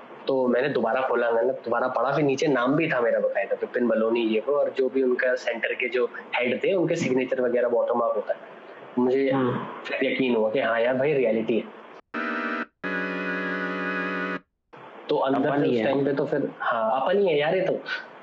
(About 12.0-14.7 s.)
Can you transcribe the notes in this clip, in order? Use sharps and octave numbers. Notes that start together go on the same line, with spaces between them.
A#3 B3 D4 D#4 G4 E5
F#3 C#4 D4 G#4 B4 D#5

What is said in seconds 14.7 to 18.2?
तो अंदर उस टाइम पे तो फिर हाँ अपन ही है यार ये तो।